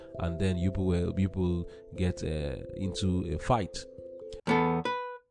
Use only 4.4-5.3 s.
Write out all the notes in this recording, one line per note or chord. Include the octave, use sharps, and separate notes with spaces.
E2 B3 A4
B4